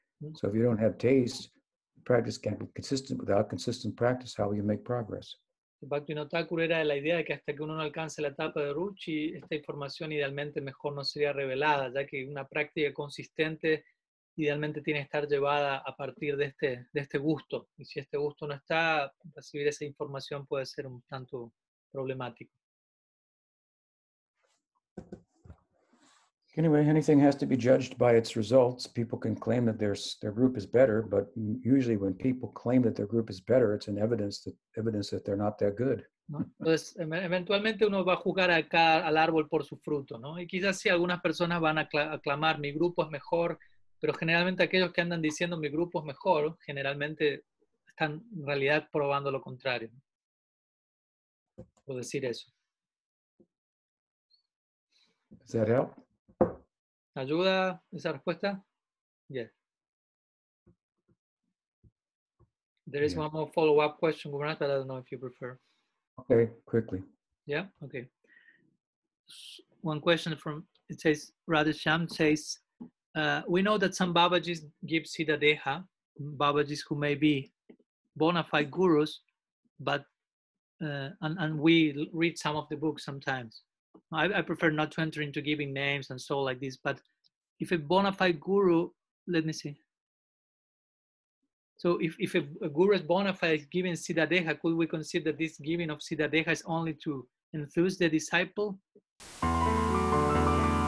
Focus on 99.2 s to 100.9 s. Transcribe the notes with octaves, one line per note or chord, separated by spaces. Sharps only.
E2 C6
C6
B5
A3
C6
F#3
D6
D3 C6
E6
E2
D6
A3
D6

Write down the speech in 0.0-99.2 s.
Mm. So if you don't have taste, practice can't be consistent. Without consistent practice, how will you make progress? Bhaktivinoda era la idea de que hasta que uno no alcance la etapa de Ruchi, esta información idealmente mejor no sería revelada, ya que una práctica consistente idealmente tiene que estar llevada a partir de este, de este gusto. Y si este gusto no está, recibir esa información puede ser un tanto problemático. Anyway, anything has to be judged by its results. People can claim that their their group is better, but usually when people claim that their group is better, it's an evidence that evidence that they're not that good. Entonces, em- eventualmente uno va a juzgar acá al árbol por su fruto, ¿no? Y quizás sí algunas personas van a cla- a clamar mi grupo es mejor, pero generalmente aquellos que andan diciendo mi grupo es mejor, generalmente están en realidad probando lo contrario. ¿no? Por decir eso. Does that help? ¿Ayuda esa respuesta? Yeah. There is Yeah. one more follow-up question, Gurnath, but I don't know if you prefer. Okay, quickly. Yeah. Okay. One question from it says Radhesham says, uh, we know that some Babajis give Siddha Deha, Babajis who may be bona fide gurus, but uh, and and we read some of the books sometimes. I, I prefer not to enter into giving names and so like this, but if a bona fide guru, let me see. So if, if a, a guru is bona fide giving Siddha Deha, could we consider this giving of Siddha Deha is only to enthuse the disciple?